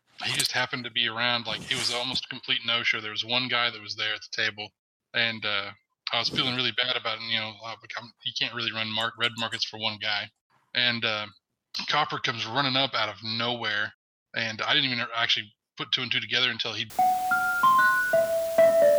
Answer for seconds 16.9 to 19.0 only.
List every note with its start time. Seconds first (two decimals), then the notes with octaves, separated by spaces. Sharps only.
16.99 F#5
17.31 F6
17.63 C6
17.78 F#6
18.13 E5
18.58 E5
18.82 D5